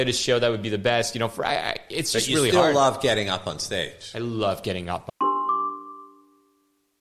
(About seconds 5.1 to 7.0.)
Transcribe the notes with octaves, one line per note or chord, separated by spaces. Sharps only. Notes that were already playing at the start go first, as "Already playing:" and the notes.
D4 G4 A#4 C6
D6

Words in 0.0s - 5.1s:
this show. That would be the best. You know, for I, I, it's But just you really still hard. love getting up on stage. I love getting up